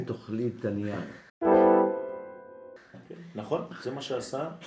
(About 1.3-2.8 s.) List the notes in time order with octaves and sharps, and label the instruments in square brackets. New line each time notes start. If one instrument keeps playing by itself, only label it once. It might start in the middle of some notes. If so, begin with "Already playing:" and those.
[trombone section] G3 B3 E4 A4 [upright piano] B4
[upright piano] C5
B4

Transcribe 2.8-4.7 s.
כן, נכון, זה מה שעשה